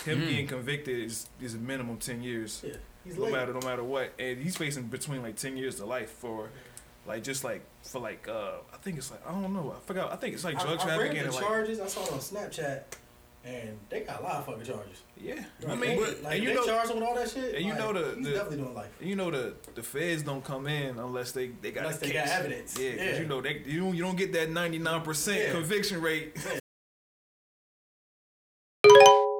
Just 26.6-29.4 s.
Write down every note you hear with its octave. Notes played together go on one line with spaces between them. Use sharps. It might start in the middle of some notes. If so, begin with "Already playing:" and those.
G#4
B5
C#5
G5
B5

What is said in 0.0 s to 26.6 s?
him Mm. getting convicted is is a minimum ten years, Yeah. He's no late. matter no matter what, and he's facing between like ten years to life for like just like for like uh I think it's like I don't know I forgot I think it's like drug I trafficking read and the like charges. I saw it on Snapchat, and they got a lot of fucking charges. yeah I mean they, but- like, and you they know charge him with all that shit. and you like, know the- he's the- definitely doing life. you know the the feds don't come in unless they they got Unless a they case. got evidence. Yeah, 'cause Yeah. you know they you don't, you don't get that ninety nine percent conviction rate Yeah.